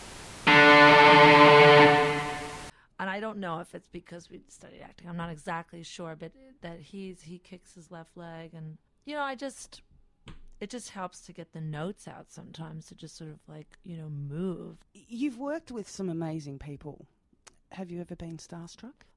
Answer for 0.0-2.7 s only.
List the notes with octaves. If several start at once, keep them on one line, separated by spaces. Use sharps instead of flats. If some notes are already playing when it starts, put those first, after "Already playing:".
D3 D4